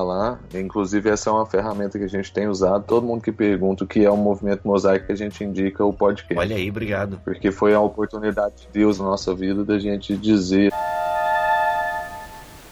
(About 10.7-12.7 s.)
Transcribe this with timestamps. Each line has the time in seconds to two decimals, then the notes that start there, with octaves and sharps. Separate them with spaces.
10.71 D#5 F5 A5